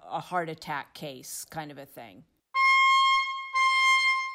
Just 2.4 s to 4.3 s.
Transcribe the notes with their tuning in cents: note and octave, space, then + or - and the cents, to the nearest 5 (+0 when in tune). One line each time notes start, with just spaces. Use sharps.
C6 +40
C6 +20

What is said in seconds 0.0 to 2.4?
a heart attack case kind of a thing.